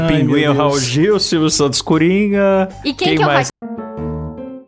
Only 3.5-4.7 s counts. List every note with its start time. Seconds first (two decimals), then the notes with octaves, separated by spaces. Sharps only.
3.62 A3 A#3
3.78 A3 F#4 A4 C#5
3.97 D#2
4.37 C4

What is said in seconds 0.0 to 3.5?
Ai, Pinguim é o Raul Deus. Gil, o Silvio Santos Coringa. E quem que é o mais